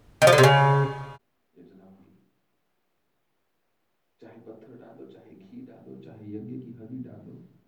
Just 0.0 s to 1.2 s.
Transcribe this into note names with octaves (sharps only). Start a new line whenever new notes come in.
D#3
F3
D3
C3
C#3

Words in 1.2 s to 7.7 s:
ये जलाऊँगी चाहे पत्थर डालो चाहे घी डालो चाहे यज्ञ की हरी डालो